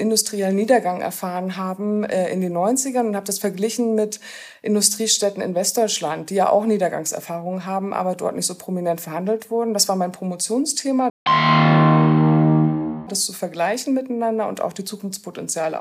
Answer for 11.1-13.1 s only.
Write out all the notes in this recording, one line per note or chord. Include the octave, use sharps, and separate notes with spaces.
D#2 C6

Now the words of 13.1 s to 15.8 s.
das zu vergleichen miteinander und auch die Zukunftspotenziale